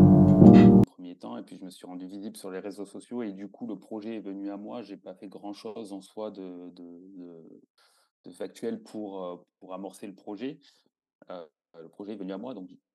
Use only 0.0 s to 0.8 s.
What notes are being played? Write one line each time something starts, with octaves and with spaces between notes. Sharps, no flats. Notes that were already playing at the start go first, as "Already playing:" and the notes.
Already playing: G1 F#2 C#3 F3
B1 A#2 G3 A#3